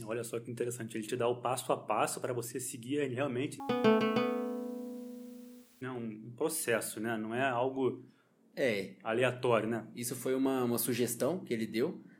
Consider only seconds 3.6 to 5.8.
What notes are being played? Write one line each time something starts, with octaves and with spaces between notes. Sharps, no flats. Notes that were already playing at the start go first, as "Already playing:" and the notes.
Already playing: C#4
B3
A3
A3
B3